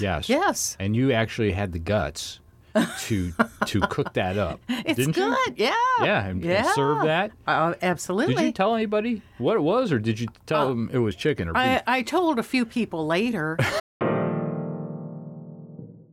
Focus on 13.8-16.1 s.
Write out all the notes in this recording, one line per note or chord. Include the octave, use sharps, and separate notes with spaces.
A#2 D3 D#3 F3 G3 A3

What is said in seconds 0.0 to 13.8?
Yes. Yes. And you actually had the guts to to cook that up. It's didn't you? good. Yeah. Yeah, and, and serve that. Uh, uh, absolutely. Did you tell anybody what it was, or did you tell uh, them it was chicken or beef? I, I told a few people later,